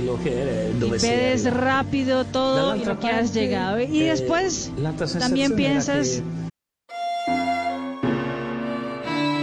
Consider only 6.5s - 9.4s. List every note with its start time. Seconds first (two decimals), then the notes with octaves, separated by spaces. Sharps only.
6.90 F5
7.27 F2
7.73 C#5
8.03 C2 A#2 C#3
8.57 D5
9.02 D3 E4 E6